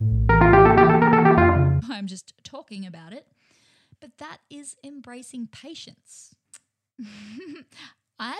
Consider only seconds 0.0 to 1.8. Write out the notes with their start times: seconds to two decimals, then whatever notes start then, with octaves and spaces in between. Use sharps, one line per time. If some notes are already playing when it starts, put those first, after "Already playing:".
Already playing: A2
0.11 A#1
0.29 E3 A#4
0.41 F4
0.47 A2
0.53 G4
0.65 A#3 A4
0.77 G4
0.84 E3
0.89 A4
1.01 A#3 A#4
1.13 A4
1.20 E3
1.25 G4
1.37 F2 F4
1.56 C#3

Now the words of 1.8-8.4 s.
why I'm just talking about it. But that is embracing patience. I